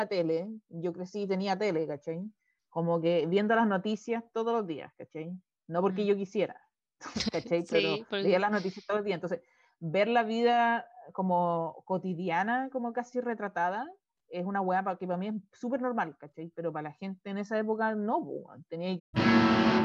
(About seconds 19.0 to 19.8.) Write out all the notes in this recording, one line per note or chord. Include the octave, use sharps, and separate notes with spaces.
A2 F#3 A#3 E4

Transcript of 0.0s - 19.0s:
la tele, yo crecí y tenía tele, ¿cachai? Como que viendo las noticias todos los días, ¿cachai? No porque Mm. yo quisiera, ¿cachai? Pero Sí, porque- veía las noticias todos los días, entonces ver la vida como cotidiana, como casi retratada, es una weá que para mí es súper normal, ¿cachai? Pero para la gente en esa época no, tenía